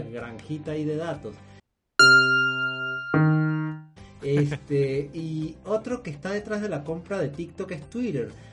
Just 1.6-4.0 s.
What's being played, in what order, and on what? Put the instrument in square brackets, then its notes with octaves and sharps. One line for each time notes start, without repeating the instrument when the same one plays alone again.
[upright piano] C3 [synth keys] F6
[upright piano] D#3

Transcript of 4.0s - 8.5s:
Este, y otro que está detrás de la compra de TikTok es Twitter